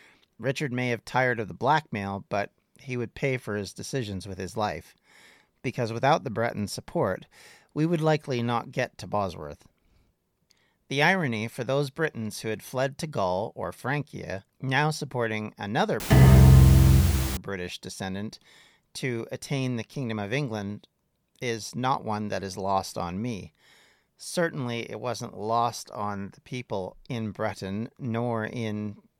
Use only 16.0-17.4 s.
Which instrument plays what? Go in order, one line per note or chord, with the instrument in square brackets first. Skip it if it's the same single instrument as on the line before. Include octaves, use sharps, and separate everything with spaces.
[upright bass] C2 F2